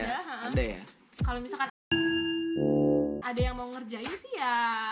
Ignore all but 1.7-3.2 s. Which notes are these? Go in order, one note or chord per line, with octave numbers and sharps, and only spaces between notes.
E4 G#6 F7
D2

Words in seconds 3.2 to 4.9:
ada yang mau ngerjain sih ya